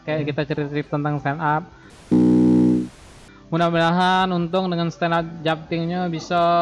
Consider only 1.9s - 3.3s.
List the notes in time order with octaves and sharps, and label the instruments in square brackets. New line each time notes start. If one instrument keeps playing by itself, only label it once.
[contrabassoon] B1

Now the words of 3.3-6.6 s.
Mudah-mudahan untung dengan stand up Japtingnya bisa